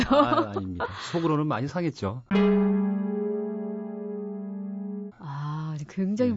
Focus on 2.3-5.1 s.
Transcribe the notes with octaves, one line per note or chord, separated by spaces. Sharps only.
G3 A3 G#4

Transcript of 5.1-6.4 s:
아, 굉장히 네.